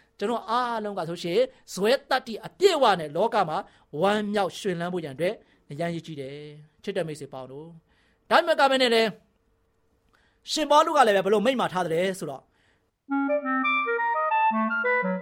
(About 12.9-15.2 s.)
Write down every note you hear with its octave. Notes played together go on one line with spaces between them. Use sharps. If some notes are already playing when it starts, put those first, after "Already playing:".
C#4
D5
C4
D6
A#4
A#5
D#5
A5
A3
F6
B4
F#3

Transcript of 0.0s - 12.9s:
ကျွန်တော်အားလုံးကဆိုရှင်ဇွဲတတ္တိအပြည့်ဝနဲ့လောကမှာဝမ်းမြောက်ရှင်လန်းဖို့ရန်အတွက်အရန်ရည်ကြည့်တယ်ချစ်တဲ့မိတ်ဆွေပေါင်းတို့ဒါမှမကမနဲ့လေရှင်ပေါလုကလည်းပဲဘလို့မိတ်မာထားတယ်ဆိုတော့